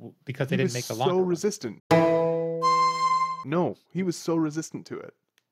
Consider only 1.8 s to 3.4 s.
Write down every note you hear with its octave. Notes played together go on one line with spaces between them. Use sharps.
E3
C6